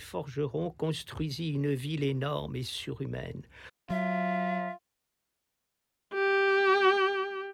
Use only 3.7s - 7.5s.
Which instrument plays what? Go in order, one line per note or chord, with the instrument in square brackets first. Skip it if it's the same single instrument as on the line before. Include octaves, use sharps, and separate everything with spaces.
[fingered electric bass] F#3 [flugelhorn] F4 [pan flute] E5
[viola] G4